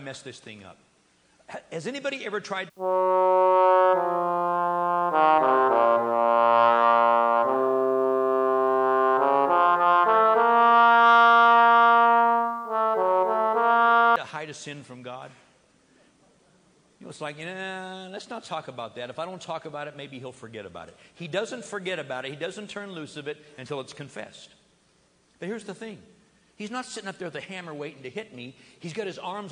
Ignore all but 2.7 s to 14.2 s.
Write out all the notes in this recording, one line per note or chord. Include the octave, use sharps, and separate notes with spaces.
F#3
F3
D#3
C3
A#2
A#2
C3
C#3
F3
F3
A3
A#3
A3
F#3
A3
A#3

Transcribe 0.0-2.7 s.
messed this thing up. Has anybody ever tried